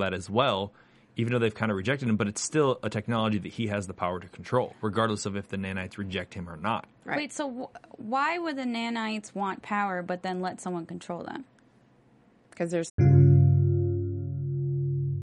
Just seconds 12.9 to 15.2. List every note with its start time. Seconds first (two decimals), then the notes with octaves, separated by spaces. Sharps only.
12.98 G2 C#3 F4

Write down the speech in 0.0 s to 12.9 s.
that as well? Even though they've kind of rejected him, but it's still a technology that he has the power to control, regardless of if the nanites reject him or not. Right. Wait, so w- why would the nanites want power but then let someone control them? Because there's